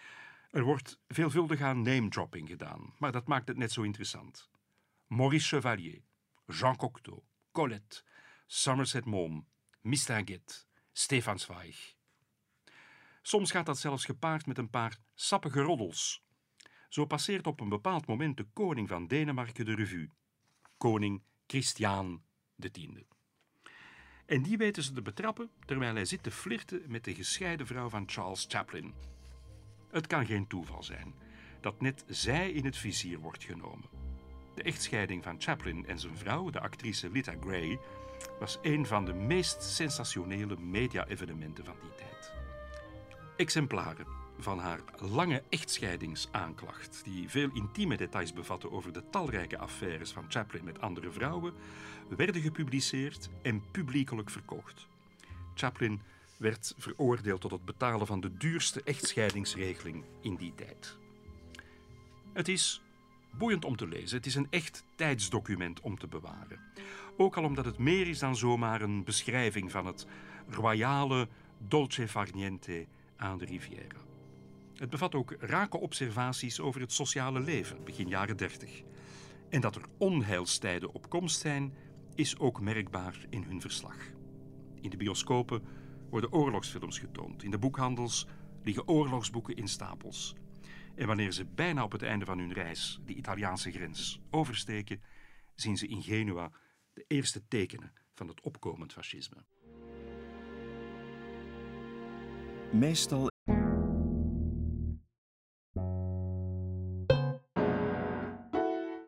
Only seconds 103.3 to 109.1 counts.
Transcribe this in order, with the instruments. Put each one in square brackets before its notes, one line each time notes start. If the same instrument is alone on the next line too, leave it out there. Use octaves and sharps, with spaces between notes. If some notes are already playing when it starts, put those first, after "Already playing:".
[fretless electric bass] D#1 E2 A#2 G#3
[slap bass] F#2
[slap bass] C#3 B3 [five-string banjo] C5
[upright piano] F#1 C2 B2 F3 G#3 D4
E4 F#4 A4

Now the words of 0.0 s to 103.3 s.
Er wordt veelvuldig aan name-dropping gedaan, maar dat maakt het net zo interessant. Maurice Chevalier, Jean Cocteau, Colette, Somerset Maugham, Mistinguet, Stefan Zweig. Soms gaat dat zelfs gepaard met een paar sappige roddels. Zo passeert op een bepaald moment de koning van Denemarken de revue. Koning Christian X. En die weten ze te betrappen terwijl hij zit te flirten met de gescheiden vrouw van Charles Chaplin. Het kan geen toeval zijn dat net zij in het vizier wordt genomen. De echtscheiding van Chaplin en zijn vrouw, de actrice Lita Gray, was een van de meest sensationele media-evenementen van die tijd. Exemplaren van haar lange echtscheidingsaanklacht, die veel intieme details bevatte over de talrijke affaires van Chaplin met andere vrouwen, werden gepubliceerd en publiekelijk verkocht. Chaplin werd veroordeeld tot het betalen van de duurste echtscheidingsregeling in die tijd. Het is boeiend om te lezen. Het is een echt tijdsdocument om te bewaren. Ook al omdat het meer is dan zomaar een beschrijving van het royale dolce far niente aan de Riviera. Het bevat ook rake observaties over het sociale leven, begin jaren 30. En dat er onheilstijden op komst zijn, is ook merkbaar in hun verslag. In de bioscopen worden oorlogsfilms getoond. In de boekhandels liggen oorlogsboeken in stapels. En wanneer ze bijna op het einde van hun reis de Italiaanse grens oversteken, zien ze in Genua de eerste tekenen van het opkomend fascisme. Meestal